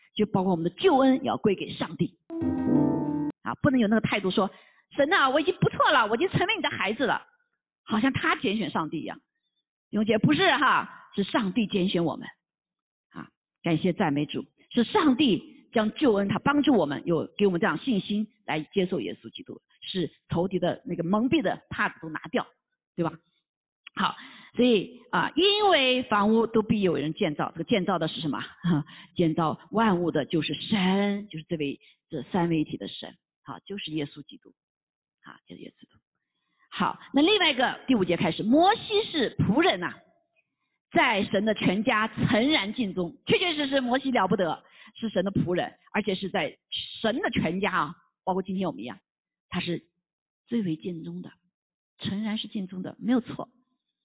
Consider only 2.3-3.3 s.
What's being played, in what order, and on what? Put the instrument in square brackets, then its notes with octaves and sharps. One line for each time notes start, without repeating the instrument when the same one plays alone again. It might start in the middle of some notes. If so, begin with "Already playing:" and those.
Already playing: [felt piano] E4
[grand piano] F2 [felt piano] D#4
[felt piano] D#4
[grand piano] D3 G3 B3 E4
[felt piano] D4
[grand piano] D#3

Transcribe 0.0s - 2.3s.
就包括我们的救恩也要归给上帝。